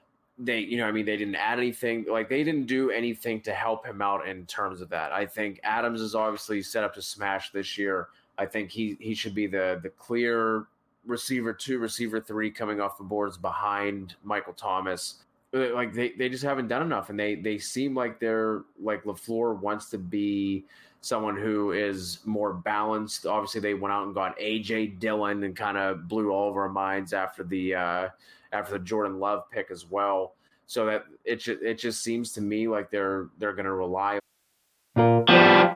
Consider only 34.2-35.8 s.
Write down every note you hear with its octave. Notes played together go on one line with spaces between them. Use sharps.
A#2 F4 A#4
F3 G3 B3 C5